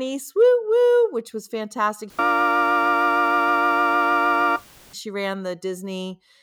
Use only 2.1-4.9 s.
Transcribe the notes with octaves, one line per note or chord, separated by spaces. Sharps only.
D4 F4 A#4 F5 D6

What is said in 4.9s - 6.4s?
She ran the Disney